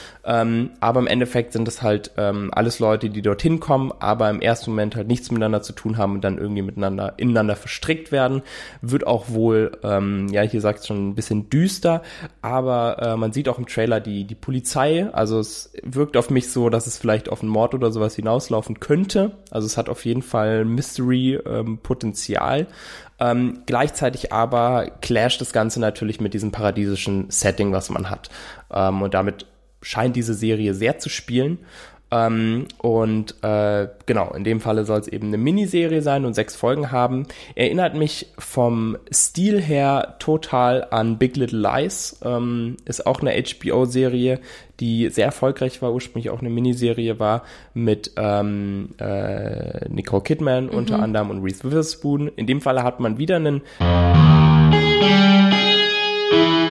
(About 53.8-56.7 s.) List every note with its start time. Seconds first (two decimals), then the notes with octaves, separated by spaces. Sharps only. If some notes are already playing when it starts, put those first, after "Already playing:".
53.81 F2
54.14 D#2
54.73 G#4
55.02 G3
55.53 G#4
56.33 E3